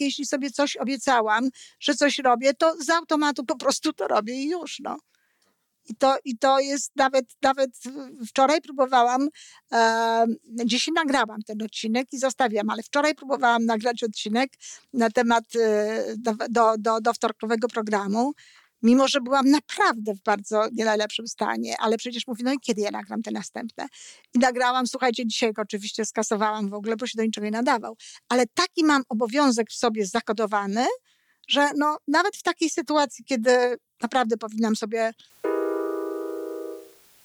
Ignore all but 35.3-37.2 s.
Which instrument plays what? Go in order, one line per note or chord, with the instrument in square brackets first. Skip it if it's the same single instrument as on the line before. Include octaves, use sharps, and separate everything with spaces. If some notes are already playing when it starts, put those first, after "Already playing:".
[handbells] E4 G4 G#4 A#4 B4 D#5